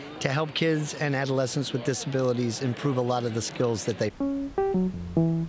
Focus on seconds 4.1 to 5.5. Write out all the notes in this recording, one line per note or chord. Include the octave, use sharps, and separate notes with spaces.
C#4
G4
F#3
F2
E3